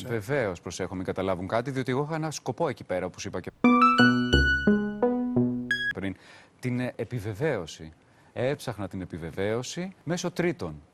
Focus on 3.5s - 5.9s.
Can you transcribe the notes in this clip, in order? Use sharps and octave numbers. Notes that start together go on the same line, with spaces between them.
B3 D6
E6
B2 F#6
C#2 F#6
G#3
B3
B2
G#6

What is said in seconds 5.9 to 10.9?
πριν. Την ε, επιβεβαίωση. Έψαχνα την επιβεβαίωση μέσω τρίτων.